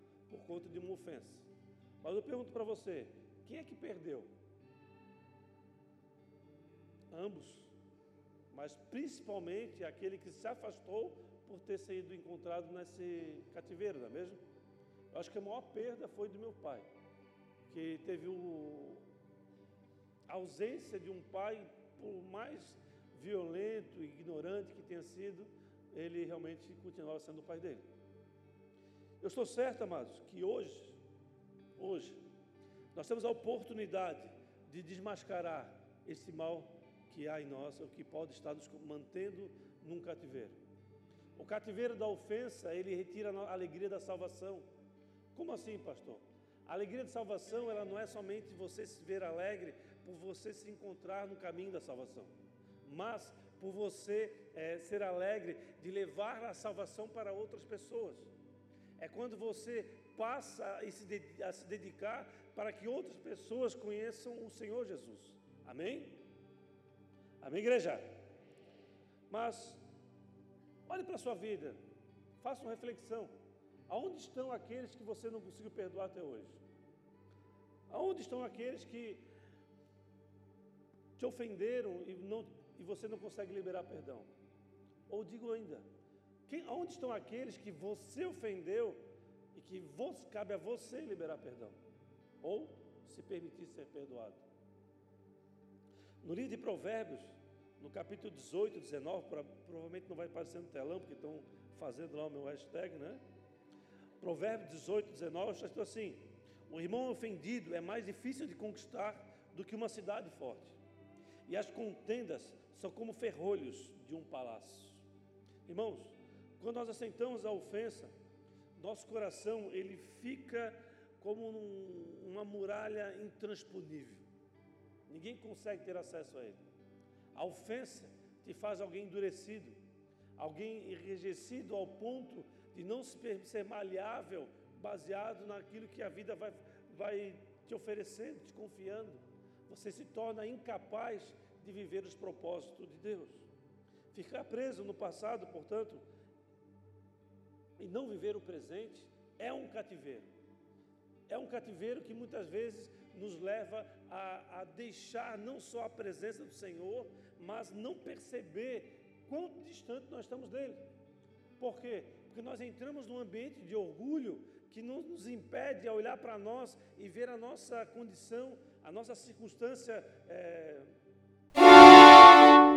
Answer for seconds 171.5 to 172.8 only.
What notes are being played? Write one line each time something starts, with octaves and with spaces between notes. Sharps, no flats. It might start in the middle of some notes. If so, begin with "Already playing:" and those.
D4 F4 F#4 A4 F5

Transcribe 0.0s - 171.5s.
por conta de uma ofensa. Mas eu pergunto para você, quem é que perdeu? Ambos. Mas principalmente aquele que se afastou por ter sido encontrado nesse cativeiro, não é mesmo? Eu acho que a maior perda foi do meu pai, que teve o, a ausência de um pai, por mais violento e ignorante que tenha sido, ele realmente continuava sendo o pai dele. Eu estou certo, amados, que hoje, hoje, nós temos a oportunidade de desmascarar esse mal que há em nós, o que pode estar nos mantendo num cativeiro. O cativeiro da ofensa, ele retira a alegria da salvação. Como assim, pastor? A alegria de salvação, ela não é somente você se ver alegre por você se encontrar no caminho da salvação, mas por você é, ser alegre de levar a salvação para outras pessoas. É quando você passa a se, dedicar para que outras pessoas conheçam o Senhor Jesus. Amém? Amém, igreja? Mas, olhe para a sua vida, faça uma reflexão. Aonde estão aqueles que você não conseguiu perdoar até hoje? Aonde estão aqueles que te ofenderam e, não, e você não consegue liberar perdão? Ou digo ainda, quem, onde estão aqueles que você ofendeu e que você, cabe a você liberar perdão? Ou se permitir ser perdoado? No livro de Provérbios, no capítulo 18, 19, provavelmente não vai aparecer no telão, porque estão fazendo lá o meu hashtag, né? Provérbios 18, 19, está escrito assim: Um irmão ofendido é mais difícil de conquistar do que uma cidade forte, e as contendas são como ferrolhos de um palácio. Irmãos, quando nós aceitamos a ofensa, nosso coração ele fica como num, uma muralha intransponível. Ninguém consegue ter acesso a ele. A ofensa te faz alguém endurecido, alguém enrijecido ao ponto de não ser maleável, baseado naquilo que a vida vai, vai te oferecendo, te confiando. Você se torna incapaz de viver os propósitos de Deus. Ficar preso no passado, portanto, e não viver o presente, é um cativeiro. É um cativeiro que muitas vezes nos leva a, a deixar não só a presença do Senhor, mas não perceber quão distante nós estamos dele. Por quê? Porque nós entramos num ambiente de orgulho que não nos impede a olhar para nós e ver a nossa condição, a nossa circunstância, é,